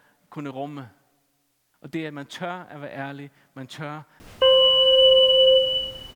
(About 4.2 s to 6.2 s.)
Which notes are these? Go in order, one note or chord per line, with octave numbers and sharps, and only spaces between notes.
C5 F#7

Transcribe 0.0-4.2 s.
kunne rumme. Og det er, at man tør at være ærlig, man tør